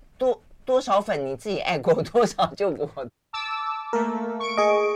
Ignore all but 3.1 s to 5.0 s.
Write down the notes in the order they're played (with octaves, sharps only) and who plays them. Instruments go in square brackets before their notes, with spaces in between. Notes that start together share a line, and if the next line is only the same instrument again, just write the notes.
[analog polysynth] A5 D6 E6
[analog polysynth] A3 A#3 [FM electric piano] A#4
[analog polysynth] C#6 D7
[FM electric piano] G#4 D#5